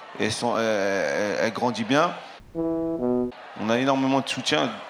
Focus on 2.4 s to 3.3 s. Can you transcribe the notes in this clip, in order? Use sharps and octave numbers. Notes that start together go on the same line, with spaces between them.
E3
B2